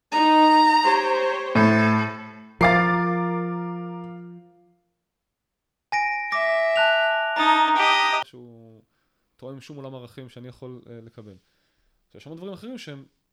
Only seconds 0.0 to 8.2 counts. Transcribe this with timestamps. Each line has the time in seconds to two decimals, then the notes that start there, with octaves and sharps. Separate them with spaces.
0.12 D#4 A#5
0.84 G4 C5 C#5
1.55 A2 A4
2.61 F3 A#4 F5 D6 A6 C7
5.92 G#5 A#6 D7
6.32 E5 D6 A#6
6.76 A5 F#6 F7
7.36 D#4 A5 A#5 D#6
7.76 G4 D#5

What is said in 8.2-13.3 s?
שהוא תואם שום עולם ערכים שאני יכול אה, לקבל. עכשיו, יש המון דברים אחרים שהם